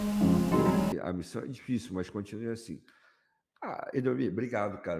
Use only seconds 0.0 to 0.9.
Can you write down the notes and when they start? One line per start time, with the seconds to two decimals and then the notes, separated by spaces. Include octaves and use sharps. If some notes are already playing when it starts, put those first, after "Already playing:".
Already playing: G#3
0.21 F2 C#3 F3
0.51 E2 C3 D#3 F#3 G#3
0.59 G3
0.66 F#3
0.73 G3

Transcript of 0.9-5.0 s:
a missão é difícil, mas continue assim. Ah, Eudemir, obrigado, cara.